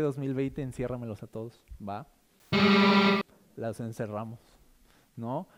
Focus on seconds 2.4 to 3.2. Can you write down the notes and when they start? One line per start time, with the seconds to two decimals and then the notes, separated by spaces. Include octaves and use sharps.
2.53 G3 G#3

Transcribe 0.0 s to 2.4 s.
2020 enciérramelos a todos, ¿va?